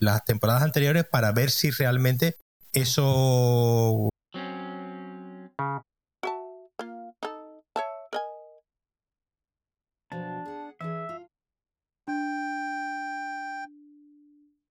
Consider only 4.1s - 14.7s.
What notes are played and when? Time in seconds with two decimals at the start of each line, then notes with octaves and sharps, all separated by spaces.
4.34 F#3 C4 C#4
5.59 C#3
6.23 F#4 E5 A5
6.79 A#3 F4
7.23 D#4 A4
7.76 C#5 E5 A5
8.13 A#4 D#5 G#5
10.12 B2 F3 F#3 D4 A5
10.45 G#4 F#5
10.81 E3 D4 G#4 E5
11.09 F4
12.08 D4 G5